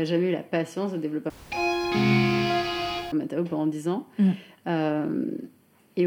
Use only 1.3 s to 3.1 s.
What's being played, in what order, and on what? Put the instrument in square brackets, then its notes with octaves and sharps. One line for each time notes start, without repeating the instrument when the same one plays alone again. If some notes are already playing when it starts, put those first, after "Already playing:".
[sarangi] F4 [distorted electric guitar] G#5
[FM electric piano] C3 G#3 C#7 [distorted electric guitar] G#4 F#5
[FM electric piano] F5